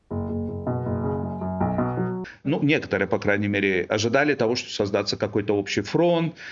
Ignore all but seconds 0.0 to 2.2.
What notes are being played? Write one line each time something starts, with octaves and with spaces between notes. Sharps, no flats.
F#1
F#1
F#1
B2
F#1
C#3
F#2
F#2
B1
B2
F#3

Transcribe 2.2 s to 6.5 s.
ну, некоторые, по крайней крайней мере, ожидали того, что создаться какой-то общий фронт,